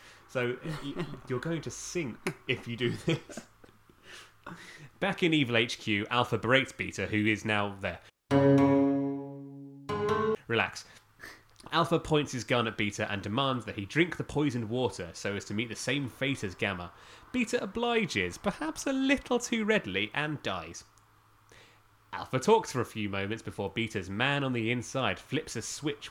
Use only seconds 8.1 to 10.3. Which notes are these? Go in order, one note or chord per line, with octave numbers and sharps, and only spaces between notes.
C#3
C#3
G#3
A3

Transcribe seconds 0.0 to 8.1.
So you're going to sink if you do this. Back in Evil HQ, Alpha berates Beta, who is now there.